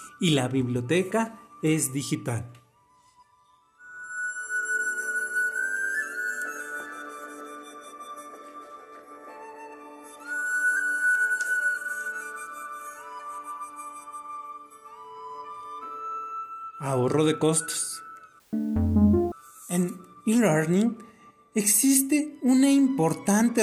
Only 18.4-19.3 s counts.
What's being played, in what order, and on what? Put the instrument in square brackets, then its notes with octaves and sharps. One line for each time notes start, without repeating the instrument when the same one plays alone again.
[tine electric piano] A3 D4
[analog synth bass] F2
[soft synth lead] G#3
F4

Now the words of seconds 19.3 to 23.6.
En e-learning existe una importante